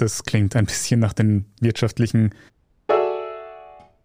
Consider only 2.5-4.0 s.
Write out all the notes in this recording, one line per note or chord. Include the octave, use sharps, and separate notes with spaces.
F#4 G#4 A4 D5 E5 E6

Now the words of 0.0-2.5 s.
Das klingt ein bisschen nach den wirtschaftlichen